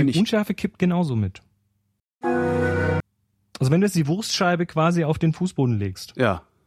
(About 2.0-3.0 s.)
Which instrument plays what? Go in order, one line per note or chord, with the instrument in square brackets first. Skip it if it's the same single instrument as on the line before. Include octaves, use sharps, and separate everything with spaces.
[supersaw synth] F#2 D#3 A#4 [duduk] B3 [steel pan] F4 G#5 [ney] B4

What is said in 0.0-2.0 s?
Un die ich- Unschärfe kippt genauso mit.